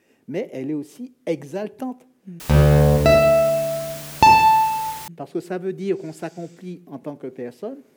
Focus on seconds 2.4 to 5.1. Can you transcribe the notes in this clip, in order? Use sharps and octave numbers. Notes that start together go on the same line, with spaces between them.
D2
E5
A5